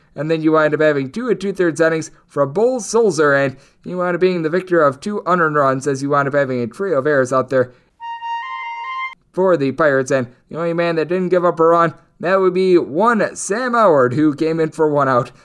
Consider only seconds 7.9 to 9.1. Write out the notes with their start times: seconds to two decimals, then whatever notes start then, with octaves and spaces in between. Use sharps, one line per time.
8.00 A#5
8.21 A#5
8.42 C6
8.63 A#5
8.84 C6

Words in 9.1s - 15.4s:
for the Pirates. And the only man that didn't give up a run that would be one Sam Howard, who came in for one out.